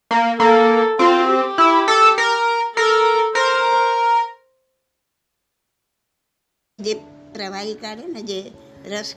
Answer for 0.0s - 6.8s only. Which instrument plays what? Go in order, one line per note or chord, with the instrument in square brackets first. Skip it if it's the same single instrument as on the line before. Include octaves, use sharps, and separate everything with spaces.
[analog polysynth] A#3
[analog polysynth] A#3 [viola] A4
[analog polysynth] C4 [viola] F4
[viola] G4
[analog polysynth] E4
A4
A#4
[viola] A4 [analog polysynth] A#4
[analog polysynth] A#4 [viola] C5